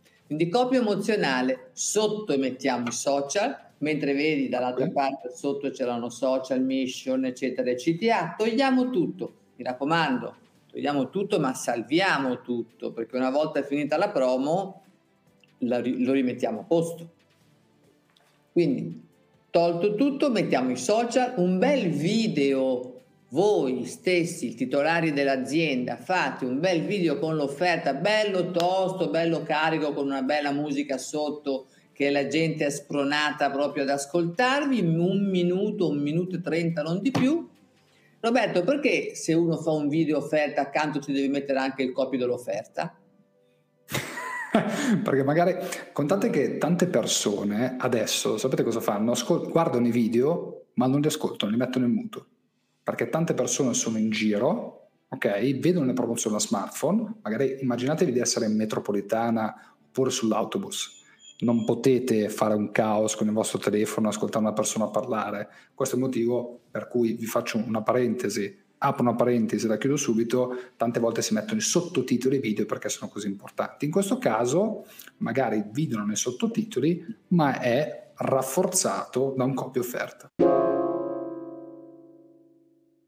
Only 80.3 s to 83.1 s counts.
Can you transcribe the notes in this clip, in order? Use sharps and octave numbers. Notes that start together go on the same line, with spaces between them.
C#4 E4 F4 G#4 C5 C#5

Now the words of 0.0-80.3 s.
Quindi copia emozionale, sotto mettiamo i social, mentre vedi dall'altra parte sotto c'erano social, mission, eccetera, CTA, togliamo tutto. Mi raccomando, togliamo tutto ma salviamo tutto perché una volta finita la promo la, lo rimettiamo a posto. Quindi tolto tutto, mettiamo i social, un bel video voi stessi, titolari dell'azienda, fate un bel video con l'offerta, bello tosto, bello carico, con una bella musica sotto che la gente è spronata proprio ad ascoltarvi, un minuto, un minuto e trenta, non di più, Roberto, perché se uno fa un video offerta accanto ci devi mettere anche il copy dell'offerta? Perché magari contate che tante persone adesso, sapete cosa fanno? Ascol- guardano i video, ma non li ascoltano, li mettono in muto. Perché tante persone sono in giro, ok? Vedono le promozioni da smartphone, magari immaginatevi di essere in metropolitana oppure sull'autobus. Non potete fare un caos con il vostro telefono, ascoltare una persona parlare. Questo è il motivo per cui vi faccio una parentesi apro una parentesi e la chiudo subito, tante volte si mettono i sottotitoli video perché sono così importanti. In questo caso magari il video non è sottotitoli, ma è rafforzato da un copy offerta.